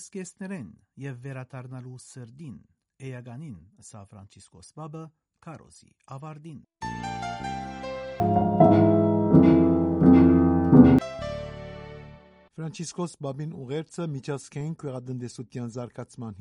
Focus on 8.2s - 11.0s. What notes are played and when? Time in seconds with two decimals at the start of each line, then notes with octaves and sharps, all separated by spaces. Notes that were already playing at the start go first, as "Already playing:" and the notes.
Already playing: G#2 F3 F5
8.36 F5
8.60 G#2 E3 E5
9.30 F2 E3
10.01 F2 E3
10.72 E2 C3 E3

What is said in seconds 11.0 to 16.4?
Ֆրանցիսկոս Բաբին ուղերձը միջազգային քվեադնդեսության զարգացման